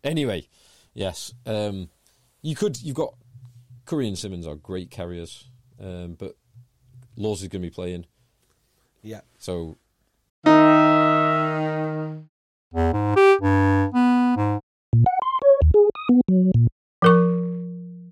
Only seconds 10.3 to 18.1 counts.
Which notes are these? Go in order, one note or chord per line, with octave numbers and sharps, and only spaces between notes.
D#3 D#4 E5
E2
G#2
G4
G2
B3
G#2
A#2
F#5
C6
C#5
D#2
G#4
D#6
B3
F#3
A#2
F3 A#4 C#6